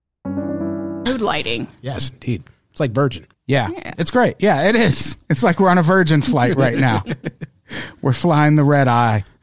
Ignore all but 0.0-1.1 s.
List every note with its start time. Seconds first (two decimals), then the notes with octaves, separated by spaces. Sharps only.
0.25 G2 C#4
0.37 D4
0.42 E3
0.49 D4
0.60 G2 E4
0.78 E3